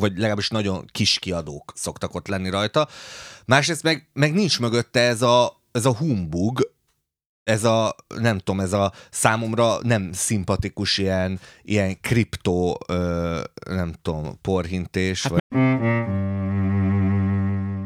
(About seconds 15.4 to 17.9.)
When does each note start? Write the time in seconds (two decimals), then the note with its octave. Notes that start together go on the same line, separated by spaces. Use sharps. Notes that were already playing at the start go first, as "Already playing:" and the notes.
15.53 C3
15.81 A#2
16.10 G2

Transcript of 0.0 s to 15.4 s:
vagy legalábbis nagyon kis kiadók szoktak ott lenni rajta. Másrészt meg, meg nincs mögötte ez a, ez a humbug, ez a, nem tudom, ez a számomra nem szimpatikus ilyen, ilyen kriptó, ö, nem tudom, porhintés, Hát vagy...